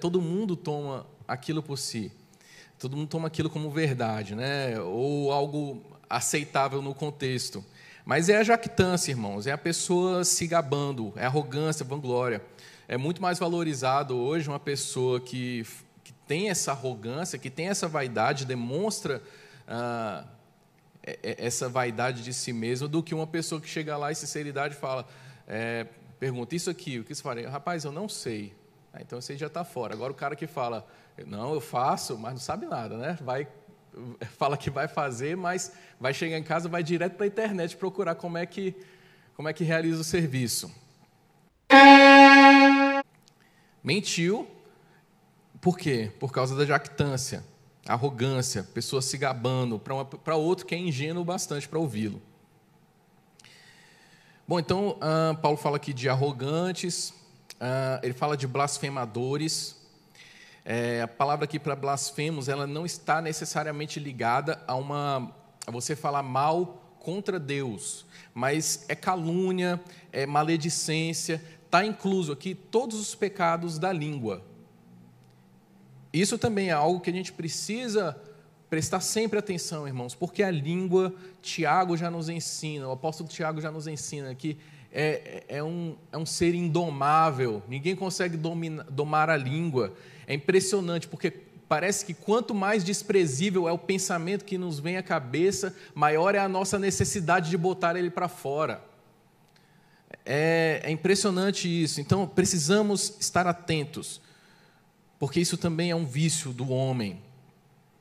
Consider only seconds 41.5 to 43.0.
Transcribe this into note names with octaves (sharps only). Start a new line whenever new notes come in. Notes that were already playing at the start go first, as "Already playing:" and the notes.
C#4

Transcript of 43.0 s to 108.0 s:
Mentiu, por quê? Por causa da jactância, arrogância, pessoa se gabando para outro que é ingênuo bastante para ouvi-lo. Bom, então, uh, Paulo fala aqui de arrogantes, uh, ele fala de blasfemadores. É, a palavra aqui para blasfemos, ela não está necessariamente ligada a uma a você falar mal contra Deus, mas é calúnia, é maledicência, está incluso aqui todos os pecados da língua. Isso também é algo que a gente precisa prestar sempre atenção, irmãos, porque a língua, Tiago já nos ensina, o apóstolo Tiago já nos ensina que é, é, um, é um ser indomável, ninguém consegue domina, domar a língua. É impressionante, porque parece que quanto mais desprezível é o pensamento que nos vem à cabeça, maior é a nossa necessidade de botar ele para fora. É, é impressionante isso. Então, precisamos estar atentos, porque isso também é um vício do homem.